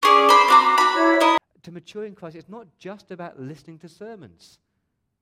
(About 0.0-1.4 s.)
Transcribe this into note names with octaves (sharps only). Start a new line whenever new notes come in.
C#4 G#4 D5 D6
C5 B5
C4 F#4 A#5
F#4 B5
E4 C#5
E4 D#5 A#5 B5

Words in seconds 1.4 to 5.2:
To mature in Christ, it's not just about listening to sermons.